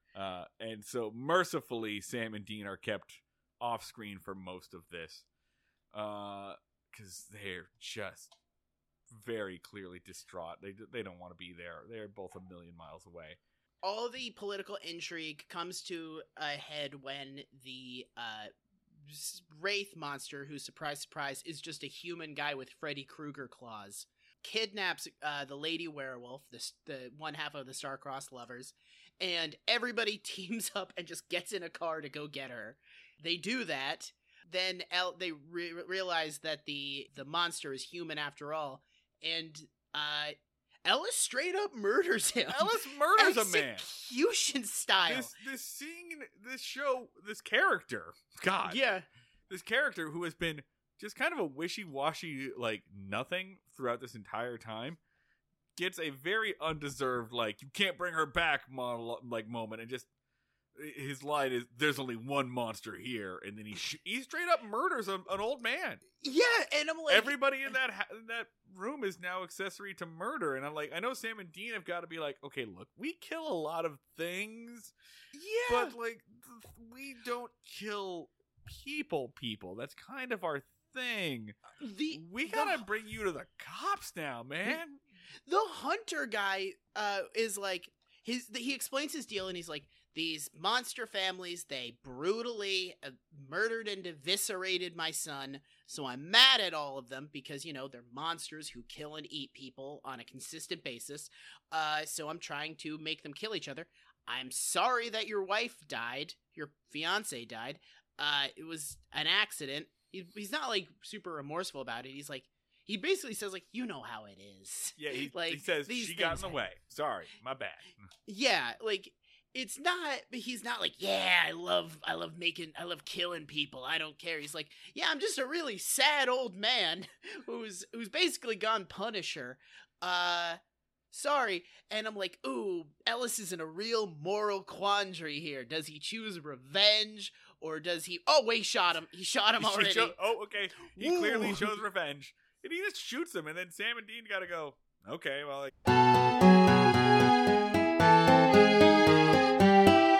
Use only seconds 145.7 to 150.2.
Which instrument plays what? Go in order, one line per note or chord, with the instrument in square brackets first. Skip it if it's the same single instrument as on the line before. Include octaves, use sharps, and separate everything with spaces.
[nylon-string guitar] B2 [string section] A4 A5
[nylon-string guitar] B3
[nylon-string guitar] F#3 [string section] G#4 G#5
[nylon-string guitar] B2
B2
B3
G#3
E4
[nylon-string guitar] E3 [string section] A4 A5
[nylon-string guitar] C4
[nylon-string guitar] G#3 [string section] G#4 G#5
[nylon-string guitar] D#4
D#3
C4
[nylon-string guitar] G3 [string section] G4 G5
[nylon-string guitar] E4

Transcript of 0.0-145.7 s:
Uh, and so mercifully, Sam and Dean are kept off screen for most of this, because they're just very clearly distraught. They they don't want to be there. They're both a million miles away. all the political intrigue comes to a head when the uh, wraith monster, who surprise surprise is just a human guy with Freddy Krueger claws, kidnaps uh, the lady werewolf, the the one half of the star-crossed lovers, and everybody teams up and just gets in a car to go get her. They do that. Then El- they re- realize that the the monster is human after all, and uh, Ellis straight up murders him. Ellis murders a man. Execution style. This this scene, this show, this character, God, Yeah. this character who has been just kind of a wishy-washy like nothing throughout this entire time gets a very undeserved like you can't bring her back monologue like moment and just his line is there's only one monster here and then he sh- he straight up murders a, an old man Yeah, and I'm like everybody in that ha- in that room is now accessory to murder and i'm like i know sam and dean have got to be like okay look we kill a lot of things Yeah. but like we don't kill people people that's kind of our thing. The we gotta bring you to the cops now man. The hunter guy uh is like his he explains his deal and he's like these monster families they brutally uh, murdered and eviscerated my son. So i'm mad at all of them because you know they're monsters who kill and eat people on a consistent basis. Uh so i'm trying to make them kill each other. I'm sorry that your wife died your fiance died. Uh it was an accident he, he's not like super remorseful about it. He's like he basically says like you know how it is. Yeah he, Like, he says she got in the happen. way. Sorry my bad. Yeah like it's not he's not like yeah i love i love making i love killing people. I don't care. He's like yeah i'm just a really sad old man who's who's basically gone punisher. Uh sorry. And i'm like ooh ellis is in a real moral quandary here. Does he choose revenge or does he oh wait shot him. He shot him already. oh okay. He Woo. clearly shows revenge. And he just shoots him and then sam and dean gotta go okay well i